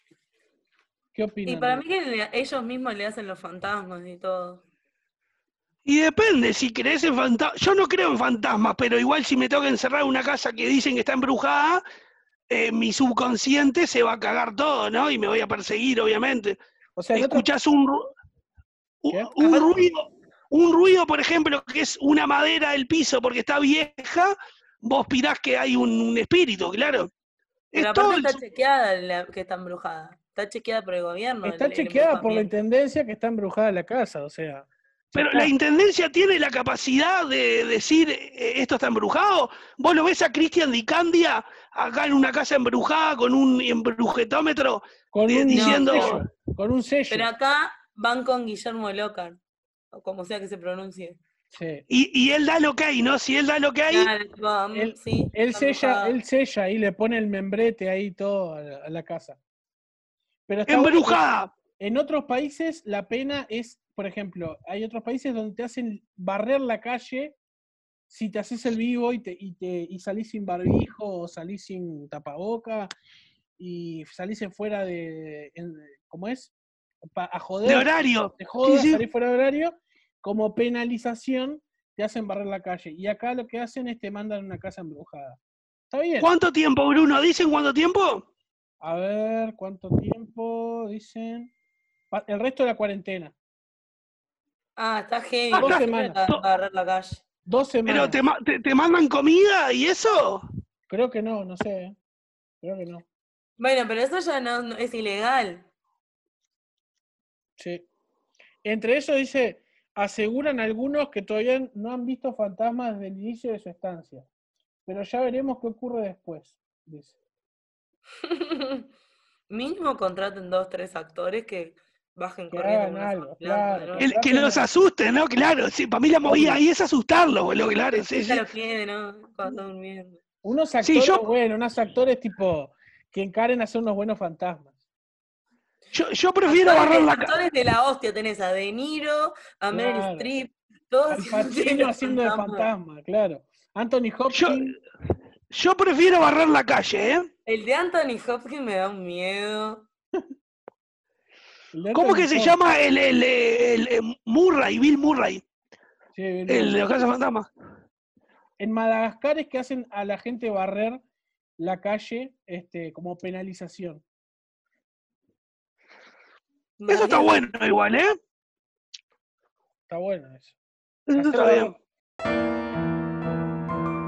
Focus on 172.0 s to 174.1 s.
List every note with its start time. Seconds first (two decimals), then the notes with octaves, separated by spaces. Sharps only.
172.19 E5
172.25 E2 E3 A#3 E4 D5
172.73 E2 E3 A#3 E4
173.22 E2 E3 A#3 E4 E5
173.69 E2 E3 A#3 E4 C6
173.86 D6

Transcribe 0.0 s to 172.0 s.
¿Qué opinan? Y para mí que ellos mismos le hacen los fantasmas y todo. Y depende, si crees en fantasmas. Yo no creo en fantasmas, pero igual si me tengo que encerrar en una casa que dicen que está embrujada, eh, mi subconsciente se va a cagar todo, ¿no? Y me voy a perseguir, obviamente. O sea, Escuchás un, ru- un, ruido, un ruido, por ejemplo, que es una madera del piso porque está vieja, vos pirás que hay un, un espíritu, claro. Es Pero todo aparte el está chequeada la que está embrujada. Está chequeada por el gobierno. Está el- el chequeada por la intendencia que está embrujada la casa, o sea. Pero la intendencia tiene la capacidad de decir eh, esto está embrujado. Vos lo ves a Cristian Di Candia acá en una casa embrujada con un embrujetómetro Con di- un diciendo. sello, con un sello. Pero acá van con Guillermo Lócar, o como sea que se pronuncie. Sí. Y, y él da lo que hay, ¿no? Si él da lo que hay, Claro, vamos, Él- sí, Él está sella, él sella y le pone el membrete ahí todo a la, a la casa. Pero bueno embrujada. en otros países la pena es, por ejemplo, hay otros países donde te hacen barrer la calle si te haces el vivo y, te, y, te, y salís sin barbijo o salís sin tapaboca y salís en fuera de, en- ¿cómo es? Pa- a joder. De horario. te jodas, Sí, sí. salís fuera de horario, como penalización te hacen barrer la calle. Y acá lo que hacen es te mandan a una casa embrujada. Está bien. ¿Cuánto tiempo, Bruno? ¿Dicen cuánto tiempo? A ver, ¿cuánto tiempo dicen? El resto de la cuarentena. Ah, está heavy. Dos semanas. barrer la calle. Dos ¿Pero semanas. te, ma- te- te mandan comida y eso? Creo que no, no sé. ¿eh? Creo que no. Bueno, pero eso ya no, no- es ilegal. Sí. Entre ellos dice, aseguran algunos que todavía no han visto fantasmas desde el inicio de su estancia. Pero ya veremos qué ocurre después. Dice. Mínimo contraten dos, tres actores que bajen corriendo. algo, claro, que El- que los asusten, ¿no? Claro, sí, para mí la movida ahí es asustarlo, boludo, claro. sí, sí. Ella lo quiere, ¿no? Cuando durmiendo. Unos Sí, actores, yo- bueno, unos actores tipo que encaren a ser unos buenos fantasmas. Yo, yo prefiero Actores, barrer de- la actores de la hostia tenés a De Niro, a Meryl Claro. Streep, todos haciendo haciendo de fantasma, claro. Anthony Yo, Hopkins. yo prefiero barrer la calle, ¿eh? El de Anthony Hopkins me da un miedo. ¿Cómo que se llama el, el, el- el Murray, Bill Murray? Sí, Bill El de los Casas Fantasmas. En Madagascar es que hacen a la gente barrer la calle este, como penalización. Eso está bueno igual, ¿eh? Está bueno eso. Eso está bien.